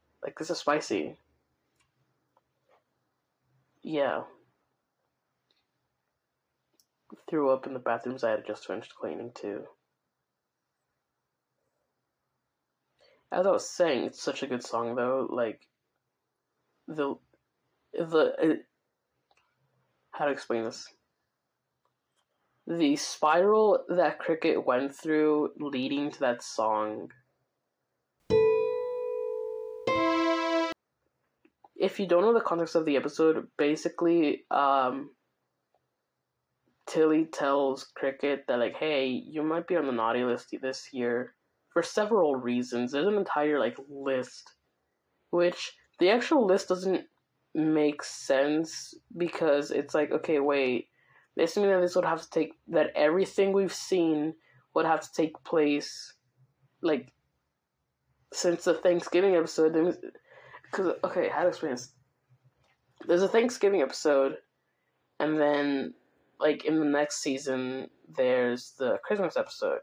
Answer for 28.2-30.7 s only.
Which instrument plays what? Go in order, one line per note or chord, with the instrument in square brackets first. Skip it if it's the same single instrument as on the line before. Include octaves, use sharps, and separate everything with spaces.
[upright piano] A4 [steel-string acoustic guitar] B4
[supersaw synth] E4 [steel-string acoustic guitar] C5